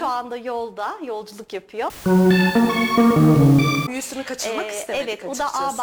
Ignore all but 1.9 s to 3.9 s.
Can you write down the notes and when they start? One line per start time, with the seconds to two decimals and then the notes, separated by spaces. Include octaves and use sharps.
2.06 F#3
2.31 A5
2.55 A#3
2.69 C#6
2.98 A#3
3.16 D#3
3.36 C#3
3.59 D6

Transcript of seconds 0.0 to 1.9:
Şu anda yolda, yolculuk yapıyor.